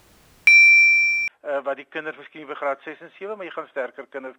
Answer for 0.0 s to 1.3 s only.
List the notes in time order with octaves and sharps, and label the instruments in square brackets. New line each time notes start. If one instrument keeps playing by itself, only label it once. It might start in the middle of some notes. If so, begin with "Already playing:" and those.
[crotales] D7